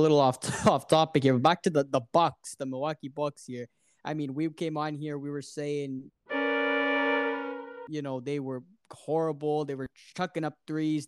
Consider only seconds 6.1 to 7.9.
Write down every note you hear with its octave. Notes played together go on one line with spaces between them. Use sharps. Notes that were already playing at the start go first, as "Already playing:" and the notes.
C#4 A#4 B4 D5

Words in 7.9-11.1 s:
you know, they were horrible. They were chucking up threes.